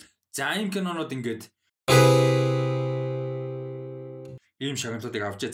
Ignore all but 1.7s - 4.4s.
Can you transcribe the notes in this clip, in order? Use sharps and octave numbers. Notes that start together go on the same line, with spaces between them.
C3 E4 G#4 B4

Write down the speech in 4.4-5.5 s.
ийм шагналуудыг авчээ.